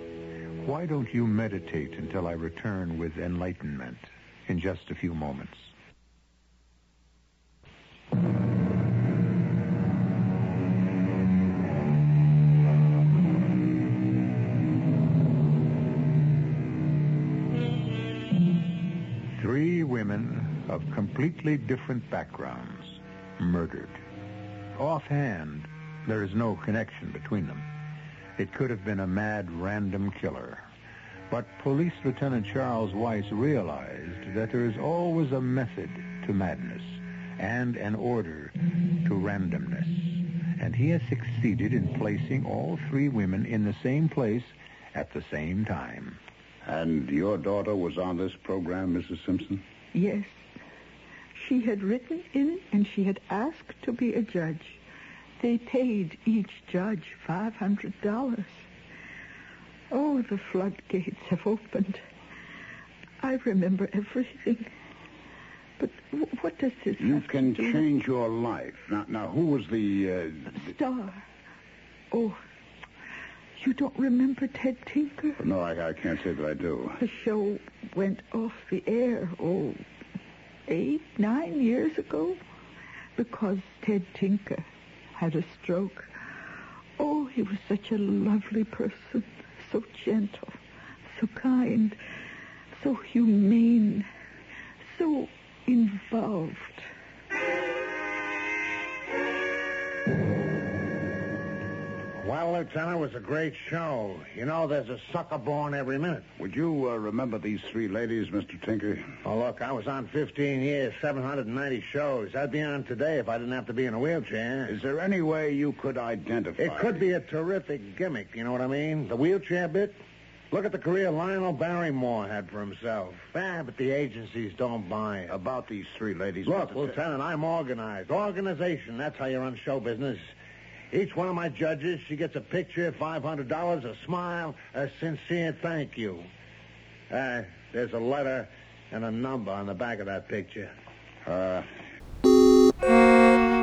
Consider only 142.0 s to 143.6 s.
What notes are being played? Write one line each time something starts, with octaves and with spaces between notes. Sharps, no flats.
C4 F#4 G#4
A#3 F#4 C5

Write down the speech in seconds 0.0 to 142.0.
Why don't you meditate until I return with enlightenment in just a few moments? Women of completely different backgrounds murdered. Offhand, there is no connection between them. It could have been a mad random killer. But Police Lieutenant Charles Weiss realized that there is always a method to madness and an order to randomness. And he has succeeded in placing all three women in the same place at the same time. And your daughter was on this program, Mrs. Simpson? Yes. She had written in and she had asked to be a judge. They paid each judge $500. Oh, the floodgates have opened. I remember everything. But w- what does this You can change your life. Now, now, who was the... Uh, with Star? Oh, you don't remember Ted Tinker? no, I, I can't say that I do. The show went off the air, oh, eight, nine years ago, because Ted Tinker had a stroke. Oh, he was such a lovely person, so gentle, so kind, so humane, so involved. Well, Lieutenant, it was a great show. You know, there's a sucker born every minute. Would you uh, remember these three ladies, Mr. Tinker? Oh, look, I was on 15 years, 790 shows. I'd be on today if I didn't have to be in a wheelchair. Is there any way you could identify... It could be a terrific gimmick, you know what I mean? The wheelchair bit? Look at the career Lionel Barrymore had for himself. Ah, but the agencies don't buy it. About these three ladies... Look. Lieutenant, I'm organized. Organization, that's how you run show business. Each one of my judges, she gets a picture, $500, a smile, a sincere thank you. Uh, there's a letter and a number on the back of that picture. Uh,